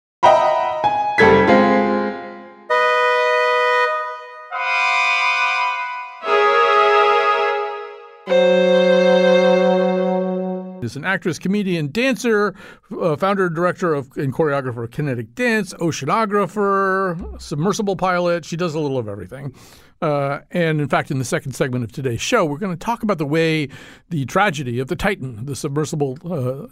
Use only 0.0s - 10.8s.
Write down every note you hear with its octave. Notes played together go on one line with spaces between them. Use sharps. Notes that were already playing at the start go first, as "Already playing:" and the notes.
D#5 E5 F#5 G5 A#5 B5
G#5
F#1 G3 A4 G#6 B6
G#3 C4 F4
B4 D#5
C5 F5 F#5 B5 D6 D#6
G#4 A#4 C#5 E5
F#3 C5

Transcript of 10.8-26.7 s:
is an actress, comedian, dancer, uh, founder, director of and choreographer of Kinetic Dance, oceanographer, submersible pilot. She does a little of everything. Uh, and in fact, in the second segment of today's show, we're going to talk about the way the tragedy of the Titan, the submersible uh,